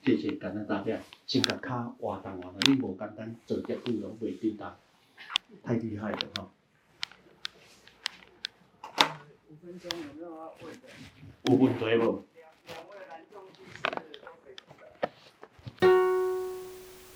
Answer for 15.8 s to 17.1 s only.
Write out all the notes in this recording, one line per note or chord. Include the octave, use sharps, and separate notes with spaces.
F#4 A#4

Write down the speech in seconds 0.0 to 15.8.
谢谢，感恩大家。先把卡挖当完了，你无简单做这内容未叮当，太厉害了哈。五分钟有没有要问的？有问题不？两位男众居士都可以的。